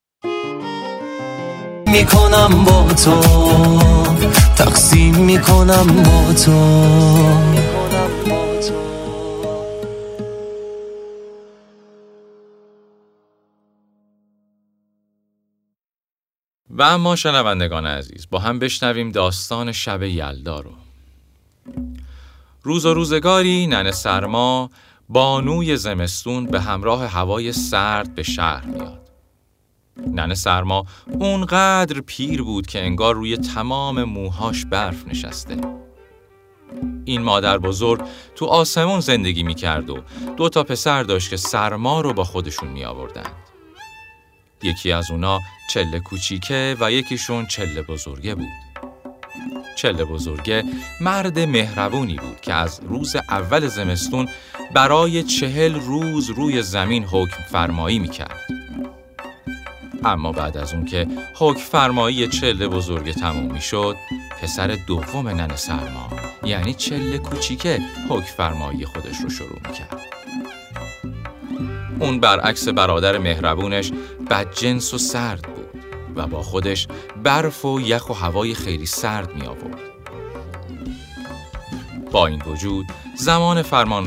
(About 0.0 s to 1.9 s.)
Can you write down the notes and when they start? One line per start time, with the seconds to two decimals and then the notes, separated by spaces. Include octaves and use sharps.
0.24 F4 G#4
0.43 D3
0.61 G3 A#4
0.81 C4
1.00 D4 C5
1.19 C3
1.38 F3
1.58 G#3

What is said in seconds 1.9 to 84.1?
می‌کنم با تو. تقسیم می‌کنم با تو. و اما شنوندگان عزیز با هم بشنویم داستان شب یلدا رو. روز و روزگاری نن سرما بانوی زمستون به همراه هوای سرد به شهر میاد. نن سرما اونقدر پیر بود که انگار روی تمام موهاش برف نشسته. این مادر بزرگ تو آسمون زندگی می‌کرد و دو تا پسر داشت که سرما رو با خودشون می آوردند. یکی از اونا چله کوچیکه و یکیشون چله بزرگه بود. چله بزرگه مرد مهربونی بود که از روز اول زمستون برای چهل روز روی زمین حکم فرمایی می‌کرد. اما بعد از اون که حکم فرمایی چله بزرگه تموم می‌شد پسر دوم نن سرما یعنی چله کوچیکه حکم فرمایی خودش رو شروع می‌کرد. اون برعکس برادر مهربونش بدجنس و سرد بود و با خودش برف و یخ و هوای خیلی سرد می آورد. با این وجود زمان فرمان